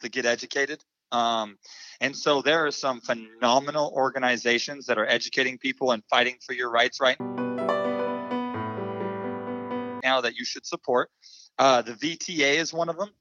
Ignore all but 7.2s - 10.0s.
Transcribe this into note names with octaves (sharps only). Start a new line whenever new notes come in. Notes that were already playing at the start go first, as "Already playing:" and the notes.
Already playing: B2 G3
B2 B4
G3 E5
D5
B3
B4
B3
B3
A2
G3
G3
B3
B3
B3